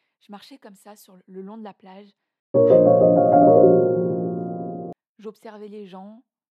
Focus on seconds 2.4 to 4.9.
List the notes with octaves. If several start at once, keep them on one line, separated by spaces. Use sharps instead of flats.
A#2 A#4 C#5
F3 C5 D#5
A#2 C#5 F5
F3 C5 D#5
F3 C#5 F5
D#5
F3 C#5 F5
D#5
A#2 A#4 C#5
C5
F3 F#4 A#4
F3
F3
F3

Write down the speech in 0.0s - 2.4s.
je marchais comme ça sur le long de la plage,